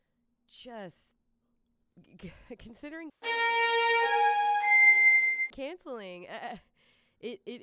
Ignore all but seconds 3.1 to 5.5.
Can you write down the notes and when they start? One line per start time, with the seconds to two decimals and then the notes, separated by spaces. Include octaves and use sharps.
3.23 A#4
4.03 G#5
4.61 C7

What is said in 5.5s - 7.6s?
canceling. Uh, it, it